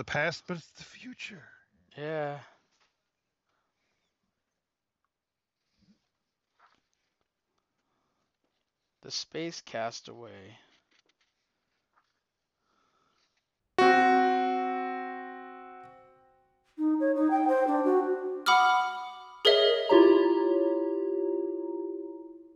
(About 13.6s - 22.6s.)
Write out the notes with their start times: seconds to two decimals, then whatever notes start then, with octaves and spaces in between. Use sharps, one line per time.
13.78 C4 F#4
16.78 D#4
17.00 C#5
17.15 D#4
17.30 G5
17.47 C5
17.67 D4
17.85 F#4
18.46 F#5 B5 D6 D#6 F6
19.45 G#4 A#4 C#5 D#5 E5
19.89 E4 F4 G4 C#5 A#5